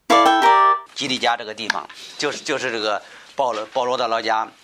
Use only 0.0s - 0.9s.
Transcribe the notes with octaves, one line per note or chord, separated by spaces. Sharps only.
E4 A4 D5 F5
E5 G5
G4 A#4 D5